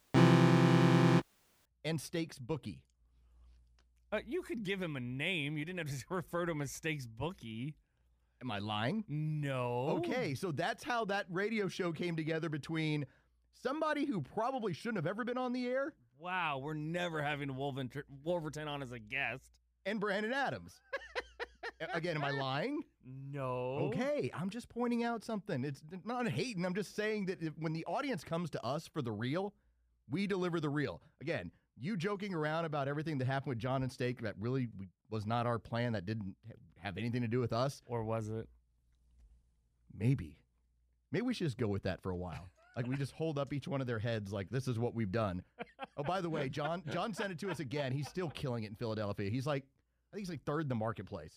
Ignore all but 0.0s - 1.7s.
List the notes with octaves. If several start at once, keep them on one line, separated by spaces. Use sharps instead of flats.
C3 E3 F3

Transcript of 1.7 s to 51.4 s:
and Steak's Bookie. Uh, you could give him a name. You didn't have to refer to him as Steak's Bookie. Am I lying? No. Okay, so that's how that radio show came together between somebody who probably shouldn't have ever been on the air Wow, we're never having Wolverton, Wolverton on as a guest. and Brandon Adams. Again, am I lying? No. Okay, I'm just pointing out something. It's not hating. I'm just saying that if, when the audience comes to us for the real, we deliver the real. Again, you joking around about everything that happened with John and Steak that really was not our plan, that didn't have anything to do with us. Or was it? Maybe. Maybe we should just go with that for a while. Like we just hold up each one of their heads like this is what we've done. Oh, by the way, John John sent it to us again. He's still killing it in Philadelphia. He's like I think he's like third in the marketplace.